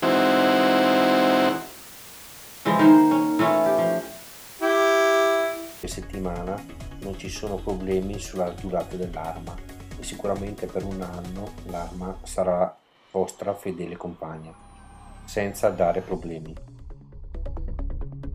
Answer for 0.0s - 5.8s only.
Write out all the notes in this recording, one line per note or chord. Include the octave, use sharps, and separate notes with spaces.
E3 G#3 C4 D#4 E4 F#4
C#3 E3 F3 G#3
D#3 A#3 C5
C#4
E3 A3 C#4 F4
G4
F3
E4 G4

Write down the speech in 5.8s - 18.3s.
a settimana, non ci sono problemi sulla durata dell'arma e sicuramente per un anno l'arma sarà vostra fedele compagna, senza dare problemi.